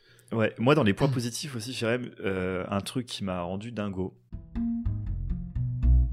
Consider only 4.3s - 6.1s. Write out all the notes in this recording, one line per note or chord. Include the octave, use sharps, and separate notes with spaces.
E3
A#3
G#2
F1
F3
B2
B1